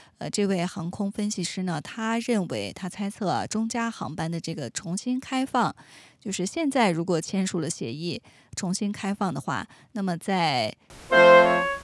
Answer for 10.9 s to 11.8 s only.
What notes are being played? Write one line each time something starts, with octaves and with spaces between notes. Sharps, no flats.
F3 A3 C4 F4 C5
C#5